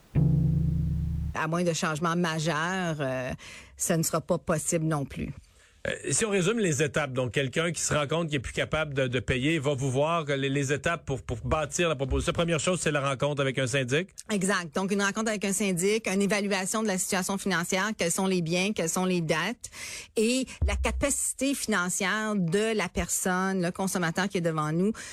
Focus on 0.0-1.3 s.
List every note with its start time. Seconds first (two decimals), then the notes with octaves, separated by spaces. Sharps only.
0.15 D1 C#3 E3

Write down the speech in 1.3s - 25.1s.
à moins de changements majeurs, euh, ça ne sera pas possible non plus. Euh, si on résume les étapes, donc quelqu'un qui se rend compte qu'il est plus capable de, de payer va vous voir les, les, étapes pour, pour bâtir la proposition. première chose, c'est la rencontre avec un syndic. Exact. Donc une rencontre avec un syndic, une évaluation de la situation financière, quels sont les biens, quelles sont les dettes et la capacité financière de la personne, le consommateur qui est devant nous,